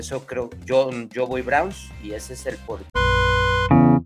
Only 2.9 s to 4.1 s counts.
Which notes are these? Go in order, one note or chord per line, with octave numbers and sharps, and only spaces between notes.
A#1 F#2 B4 C6
E2 C#3